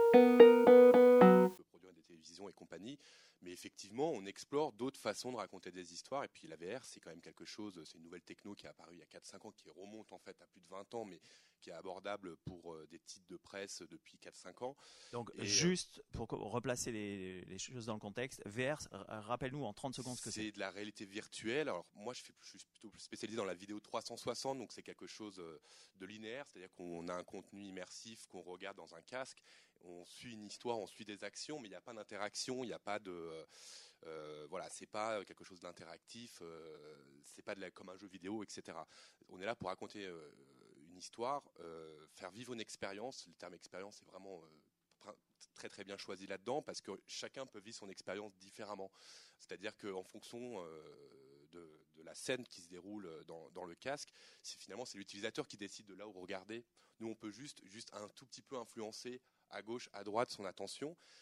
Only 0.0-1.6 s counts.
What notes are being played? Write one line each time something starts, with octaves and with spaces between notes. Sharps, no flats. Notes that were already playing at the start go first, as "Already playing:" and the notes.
Already playing: A#4
B3
A#4
B3
B3
F#3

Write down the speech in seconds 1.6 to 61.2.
peut produire des télévisions et compagnie. Mais effectivement, on explore d'autres façons de raconter des histoires. Et puis la VR, c'est quand même quelque chose, c'est une nouvelle techno qui est apparue il y a 4-5 ans, qui remonte en fait à plus de 20 ans, mais qui est abordable pour des titres de presse depuis 4-5 ans. Donc juste pour replacer les, les, choses dans le contexte, VR, rappelle-nous en 30 secondes ce que c'est. C'est de la réalité virtuelle alors moi, je, suis plutôt spécialisé dans la vidéo 360, donc c'est quelque chose euh, de linéaire, c'est-à-dire qu'on a un contenu immersif qu'on regarde dans un casque, on suit une histoire, on suit des actions, mais il n'y a pas d'interaction, il n'y a pas de, euh, euh, voilà, c'est pas quelque chose d'interactif, c'est pas de la, comme un jeu vidéo, etc. On est là pour raconter une histoire, faire vivre une expérience. Le terme expérience est vraiment très très bien choisi là-dedans parce que chacun peut vivre son expérience différemment. C'est-à-dire qu'en fonction de, la scène qui se déroule dans, le casque, c'est finalement c'est l'utilisateur qui décide de là où regarder. Nous on peut juste juste un tout petit peu influencer à gauche, à droite son attention.